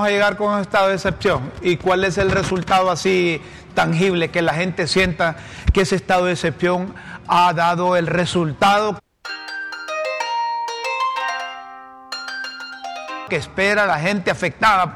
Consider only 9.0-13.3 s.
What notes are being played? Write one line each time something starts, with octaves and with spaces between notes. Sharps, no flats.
A#3 D#4 G4 F6
G6
F6
D#5
C5
A#4
A#4
C5
C6
C4 G4 A#5
F5
F5
F6
G6
F6
F6
G5
F5
D#5
C4 D#4 G4 C5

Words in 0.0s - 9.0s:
a llegar con estado de excepción? ¿Y cuál es el resultado así tangible que la gente sienta que ese estado de excepción ha dado el resultado